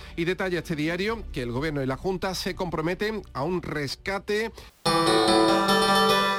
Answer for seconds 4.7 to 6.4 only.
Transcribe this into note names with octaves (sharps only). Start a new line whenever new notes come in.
E3 G4
A2 F#4
A2 E4
G3
G3 A4
G4
G3
A4
G3 B4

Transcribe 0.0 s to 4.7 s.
Y detalla este diario que el gobierno y la Junta se comprometen a un rescate